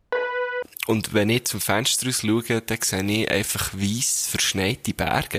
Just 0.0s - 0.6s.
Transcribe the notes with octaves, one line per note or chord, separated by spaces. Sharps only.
B4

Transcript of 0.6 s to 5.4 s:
Und wenn ich zum Fenster raus schaue, dann sehe ich einfach weiss verschneite Berge.